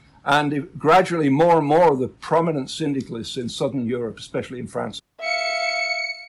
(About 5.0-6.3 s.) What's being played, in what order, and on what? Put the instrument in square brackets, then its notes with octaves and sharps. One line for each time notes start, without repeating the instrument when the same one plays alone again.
[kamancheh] E5 F5 [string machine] C#7